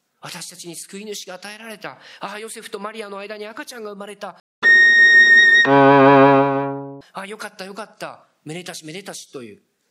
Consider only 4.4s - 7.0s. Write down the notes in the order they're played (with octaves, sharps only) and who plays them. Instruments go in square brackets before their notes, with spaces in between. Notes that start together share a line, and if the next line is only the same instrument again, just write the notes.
[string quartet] A#6
C#3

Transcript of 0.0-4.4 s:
私たちに救い主が与えられた。ああ、ヨセフとマリアの間に赤ちゃんが生まれた。